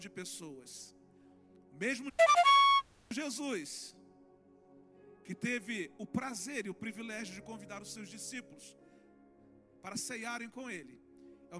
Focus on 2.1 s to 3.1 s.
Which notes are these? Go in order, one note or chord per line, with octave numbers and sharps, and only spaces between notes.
E5
D6
F5
C#6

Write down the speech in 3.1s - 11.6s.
Jesus, que teve o prazer e o privilégio de convidar os seus discípulos para ceiarem com ele, é o